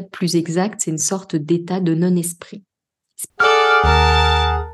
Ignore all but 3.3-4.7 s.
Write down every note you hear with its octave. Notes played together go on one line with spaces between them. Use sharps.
G#4 A4 D5 F#5 F6
D#2 A#4 A5